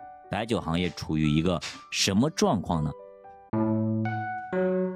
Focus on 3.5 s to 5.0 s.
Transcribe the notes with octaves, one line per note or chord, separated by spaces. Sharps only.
A2
F#5
F#3